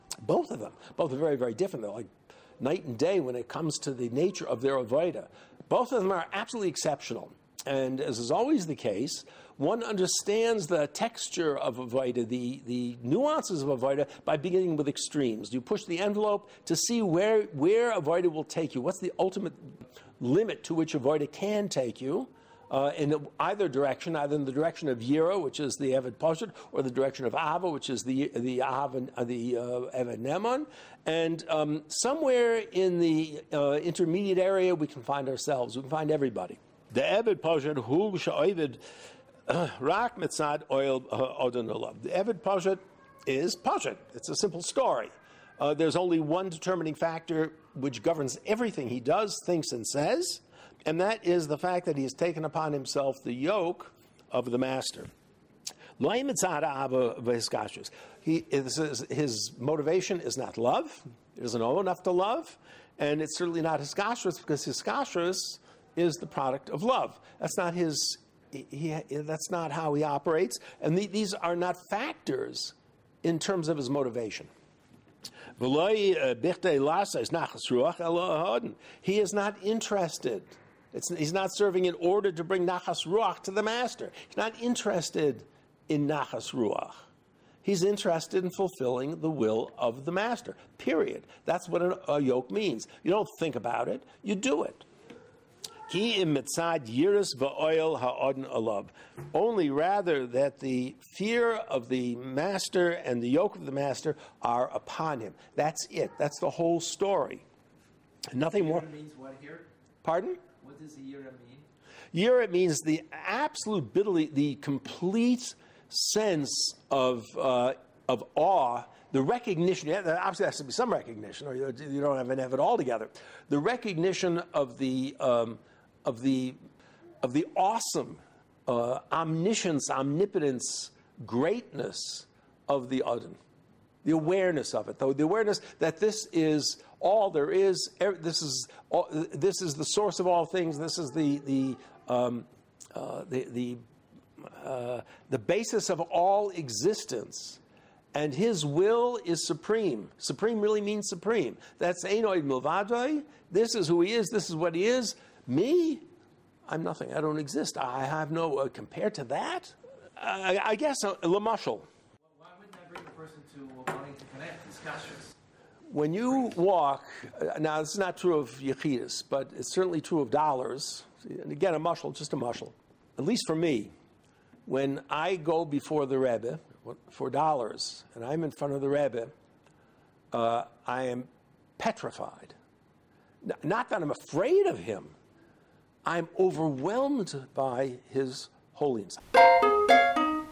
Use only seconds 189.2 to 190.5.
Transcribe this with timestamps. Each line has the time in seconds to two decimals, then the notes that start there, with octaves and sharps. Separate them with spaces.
189.34 C5 F5 A#5
189.62 G#4
189.89 C#5 F5
190.16 D#4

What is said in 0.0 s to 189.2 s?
Both of them. Both are very, very different. They're like night and day when it comes to the nature of their avoida. Both of them are absolutely exceptional. And as is always the case, one understands the texture of Avoida, the, the nuances of Avoida, by beginning with extremes. You push the envelope to see where, where Avoida will take you. What's the ultimate limit to which Avoida can take you? Uh, in either direction, either in the direction of Yira, which is the Evid Poshet, or the direction of Ava, which is the the Av, uh, the uh, Evid Neman, and um, somewhere in the uh, intermediate area, we can find ourselves. We can find everybody. The Evid Poshet, who Sha'ovid Rak Mitzad Oil uh, The Evid Poshet is Poshet. It's a simple story. Uh, there's only one determining factor which governs everything he does, thinks, and says, and that is the fact that he has taken upon himself the yoke of the master. He, his motivation is not love. He doesn't know enough to love. And it's certainly not his kashrus because his kashrus is the product of love. That's not his. He, that's not how he operates, and the, these are not factors in terms of his motivation. Uh, he is not interested. It's, he's not serving in order to bring nachas ruach to the master. He's not interested in nachas ruach. He's interested in fulfilling the will of the master. Period. That's what a yoke means. You don't think about it; you do it. Ki im mitzad yiris va'oil ha'odin alav. Only rather that the fear of the master and the yoke of the master are upon him. That's it. That's the whole story. Nothing more. means what here? Pardon? What does yira mean? Yira means the absolute bitterly, the complete sense of uh, of awe the recognition, yeah, obviously there has to be some recognition, or you, don't have, have it all together. The recognition of the um, of the, of the awesome uh, omniscience, omnipotence, greatness of the Adon. The awareness of it, though, the awareness that this is all there is. This is all, this is the source of all things. This is the the um, uh, the the, uh, the basis of all existence and his will is supreme. Supreme really means supreme. That's Enoid Milvadai. This is who he is. This is what he is. Me, I'm nothing. I don't exist. I have no, uh, compared to that, I, I guess, uh, Lamashal. Person to When you walk, uh, now this is not true of yechidus, but it's certainly true of dollars. And again, a mushal, just a mushal. At least for me, when I go before the Rebbe for dollars and I'm in front of the Rebbe, uh, I am petrified. Not that I'm afraid of him, I'm overwhelmed by His holiness.